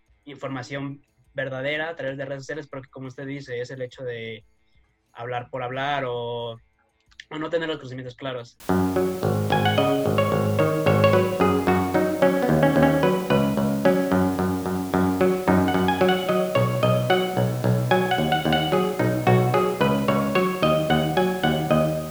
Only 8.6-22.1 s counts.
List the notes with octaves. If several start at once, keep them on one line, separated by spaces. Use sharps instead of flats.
F#2
F#3
G#1
G#1 G#5
F#5
C#3 D#5
G#1
C#5
G#1
D#3 C#5
G#1 C#5
C#5
F#3 B4
F#2 G#4
F#2 F#4
F#3 D#4
F#3 C#4
B3
D#2
C#4
D#2
C#4
F#3 B4
C#2 B4
C#2
F#3 C#4
F#2
F#2
F#2
F#2
F#3
F#2 D#4
F#5
F#2
G#5
F#3
F#5
F#3 D#5
B1 C#5
B1 D#5
F#3 F#5
B1
B1
F#3 G#5
F#5
D#2
F#5
D#2
F#5
F#3 G#4
B1 D#4
B1 F#4
F#3 G#4
C#2 B4
C#2 C#5
F#3 C#5
D#2 D#5
D#2 F#5
F#3 G#5
D#2 F#5
D#2 D#5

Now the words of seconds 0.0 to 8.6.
información verdadera a través de redes sociales, porque como usted dice, es el hecho de hablar por hablar o o no tener los conocimientos claros.